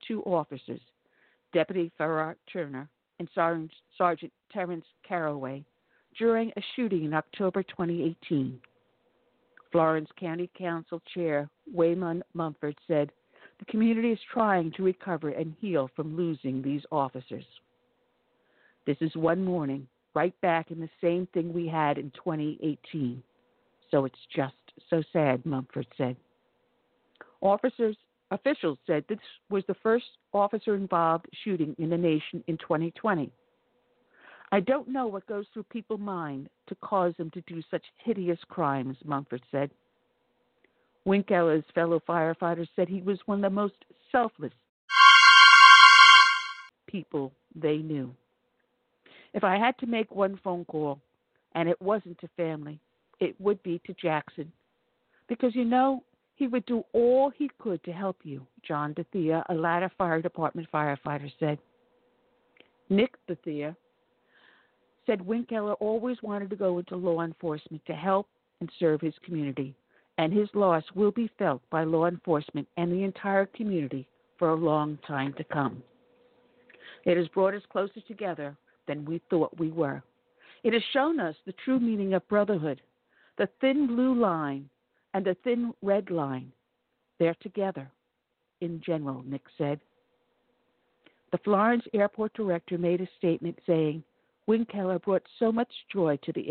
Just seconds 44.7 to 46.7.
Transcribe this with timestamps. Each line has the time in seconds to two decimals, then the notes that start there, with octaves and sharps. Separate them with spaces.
44.88 C6 C#6 F6 G6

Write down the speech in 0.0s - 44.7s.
two officers, Deputy Farrah Turner and Sergeant Terrence Carraway, during a shooting in October 2018. Florence County Council Chair Waymon Mumford said, The community is trying to recover and heal from losing these officers. This is one morning, right back in the same thing we had in 2018. So it's just so sad, Mumford said. Officers officials said this was the first officer involved shooting in the nation in 2020. I don't know what goes through people's mind to cause them to do such hideous crimes, Mumford said. Winkler's fellow firefighters said he was one of the most selfless